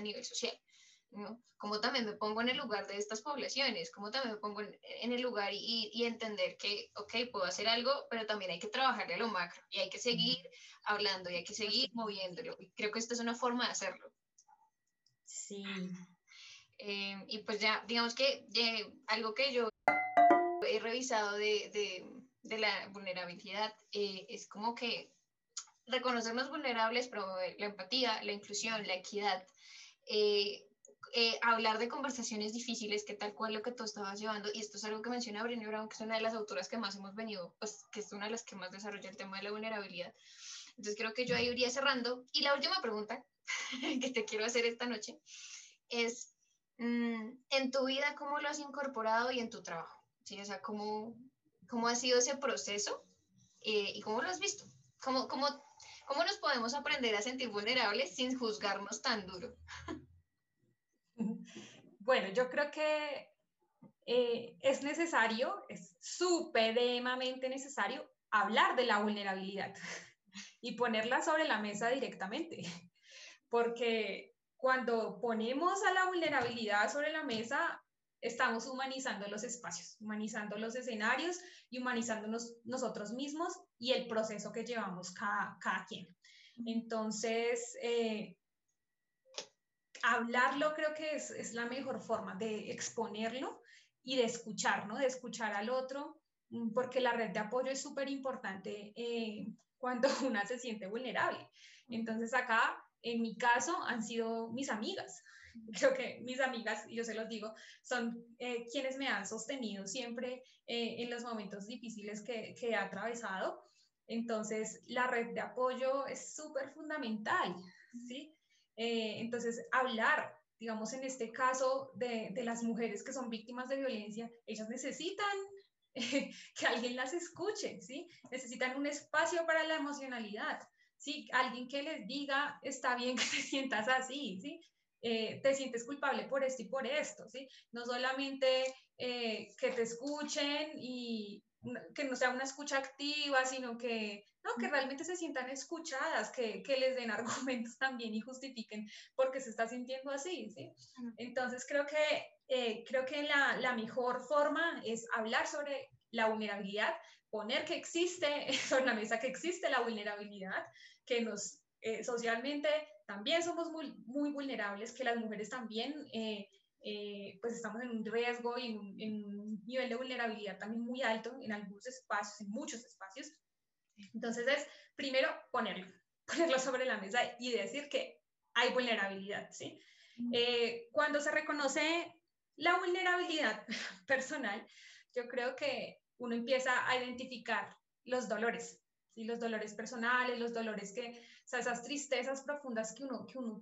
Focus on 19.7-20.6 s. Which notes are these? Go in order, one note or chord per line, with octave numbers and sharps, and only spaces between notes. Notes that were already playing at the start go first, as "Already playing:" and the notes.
F#5
F5
F4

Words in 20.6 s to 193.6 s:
he revisado de, de, de la vulnerabilidad eh, es como que reconocernos vulnerables, promover la empatía, la inclusión, la equidad. Eh, eh, hablar de conversaciones difíciles, que tal cual lo que tú estabas llevando, y esto es algo que menciona Brené Brown, que es una de las autoras que más hemos venido, pues que es una de las que más desarrolla el tema de la vulnerabilidad. Entonces creo que yo ahí iría cerrando. Y la última pregunta que te quiero hacer esta noche es, mm, en tu vida, ¿cómo lo has incorporado y en tu trabajo? ¿Sí? O sea, ¿cómo, cómo ha sido ese proceso eh, y cómo lo has visto? ¿Cómo, cómo, ¿Cómo nos podemos aprender a sentir vulnerables sin juzgarnos tan duro? Bueno, yo creo que eh, es necesario, es supremamente necesario hablar de la vulnerabilidad y ponerla sobre la mesa directamente, porque cuando ponemos a la vulnerabilidad sobre la mesa, estamos humanizando los espacios, humanizando los escenarios y humanizándonos nosotros mismos y el proceso que llevamos cada, quien. Entonces, eh, hablarlo creo que es, la mejor forma de exponerlo y de escuchar, ¿no? De escuchar al otro, mm, porque la red de apoyo es súper importante eh, cuando una se siente vulnerable. Entonces acá, en mi caso, han sido mis amigas. Creo que mis amigas, yo se los digo, son eh, quienes me han sostenido siempre eh, en los momentos difíciles que, que he atravesado. Entonces, la red de apoyo es súper fundamental, ¿sí? Eh, entonces, hablar, digamos, en este caso de, de, las mujeres que son víctimas de violencia, ellas necesitan que alguien las escuche, ¿sí? Necesitan un espacio para la emocionalidad, ¿sí? Alguien que les diga, está bien que te sientas así, ¿sí? Eh, te sientes culpable por esto y por esto, ¿sí? No solamente eh, que te escuchen y, que no sea una escucha activa, sino que, no, que realmente se sientan escuchadas, que, que les den argumentos también y justifiquen por qué se está sintiendo así, ¿sí? Entonces creo que, eh, creo que la, la, mejor forma es hablar sobre la vulnerabilidad, poner que existe sobre la mesa que existe la vulnerabilidad, que nos eh, socialmente también somos muy, muy vulnerables, que las mujeres también... Eh, eh, pues estamos en un riesgo y en un, nivel de vulnerabilidad también muy alto en algunos espacios, en muchos espacios. Entonces es primero ponerlo, ponerlo sobre la mesa y decir que hay vulnerabilidad, ¿sí? Eh, cuando se reconoce la vulnerabilidad personal, yo creo que uno empieza a identificar los dolores, ¿sí? los dolores personales, los dolores que, o sea, esas tristezas profundas que uno, que uno